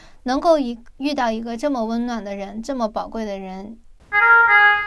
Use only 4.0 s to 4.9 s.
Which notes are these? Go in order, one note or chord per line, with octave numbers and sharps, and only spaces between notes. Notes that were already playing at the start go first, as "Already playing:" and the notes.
G#4
A#4
A#4
G#4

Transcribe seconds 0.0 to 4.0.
能够一遇到一个这么温暖的人，这么宝贵的人，